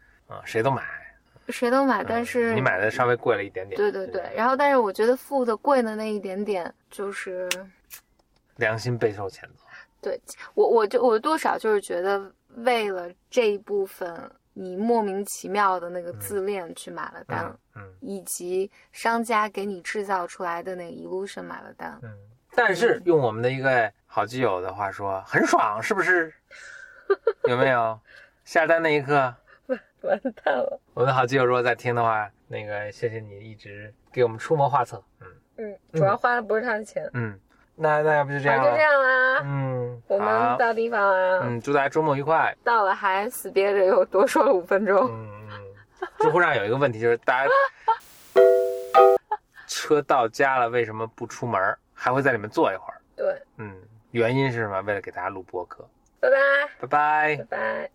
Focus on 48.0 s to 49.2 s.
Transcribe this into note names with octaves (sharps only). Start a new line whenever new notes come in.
G4 B4 E5
G4 B4 E5 G5 D#6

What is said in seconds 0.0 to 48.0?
啊，谁都买。谁都买，但是你买的稍微贵了一点点。对对对，然后但是我觉得付的贵的那一点点就是良心备受谴责。对 我，我就我多少就是觉得为了这一部分你莫名其妙的那个自恋去买了单，嗯嗯以及商家给你制造出来的那个 illusion 买了单。嗯，但是用我们的一个好基友的话说，很爽，是不是？有没有？下单那一刻，完完蛋了。我的好基友如果在听的话，那个谢谢你一直给我们出谋划策。嗯嗯，主要花的不是他的钱。嗯，那那要不就这样就这样啦。嗯，我们到地方啦。嗯，祝大家周末愉快。到了还死憋着，又多说了五分钟。嗯嗯，知乎上有一个问题，就是大家